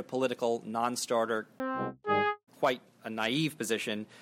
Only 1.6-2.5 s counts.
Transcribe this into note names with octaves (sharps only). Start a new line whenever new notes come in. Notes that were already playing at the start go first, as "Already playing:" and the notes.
Already playing: C4
C2 B2 G#3
G#2 D#3 G3 G#4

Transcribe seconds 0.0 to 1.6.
political non starter,